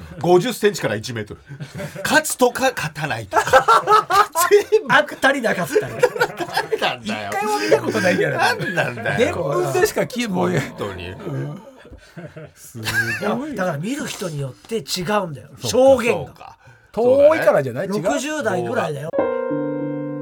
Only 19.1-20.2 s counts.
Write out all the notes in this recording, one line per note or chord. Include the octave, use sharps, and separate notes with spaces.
C#5
B3 A#4 C5
D3
D3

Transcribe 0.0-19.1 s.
50センチから1メートル。勝つとか勝たないと。かあったりなかったり。なんだよ。一回も見たことないなんなんだ伝よしか本当に。だから見る人によって違うんだよ。証言が。そうか遠いからじゃない？違う？60代ぐらいだよ。